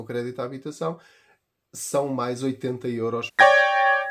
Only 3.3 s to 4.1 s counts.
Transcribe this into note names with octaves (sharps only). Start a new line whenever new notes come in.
C#5 D5 G5 G#6 A#6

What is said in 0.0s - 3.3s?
crédito à habitação, são mais 80 euros